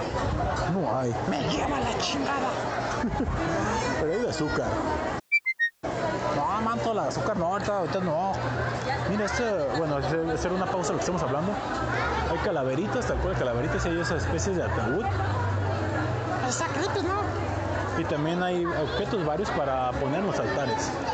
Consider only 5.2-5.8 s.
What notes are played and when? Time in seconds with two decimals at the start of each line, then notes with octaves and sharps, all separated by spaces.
5.32 D7
5.46 C7
5.59 A#6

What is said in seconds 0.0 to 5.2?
no hay. Me lleva la chingada. Pero hay de azúcar.